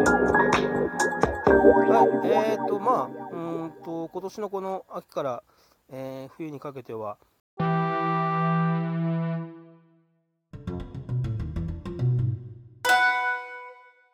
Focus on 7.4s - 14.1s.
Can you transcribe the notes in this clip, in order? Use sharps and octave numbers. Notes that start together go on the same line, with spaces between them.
E3 G4
D3
F2
B3
C#3
B2
A2
D#2
E2
D4
F3
B2
G#2
B4 F#5